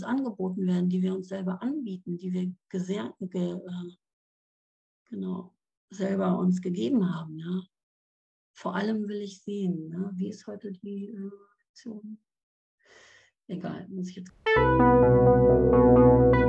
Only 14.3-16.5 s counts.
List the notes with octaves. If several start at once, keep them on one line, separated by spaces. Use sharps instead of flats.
A4
C2 B4
B3
B2
B3
C2
B2
B2
B2
B4